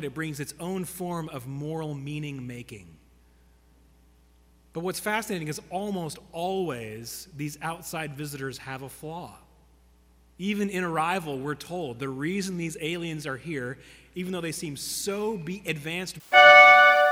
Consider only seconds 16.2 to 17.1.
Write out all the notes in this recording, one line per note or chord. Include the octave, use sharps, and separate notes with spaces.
D5 F#5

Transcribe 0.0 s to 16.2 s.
it brings its own form of moral meaning making. But what's fascinating is almost always these outside visitors have a flaw. Even in Arrival, we're told the reason these aliens are here, even though they seem so be advanced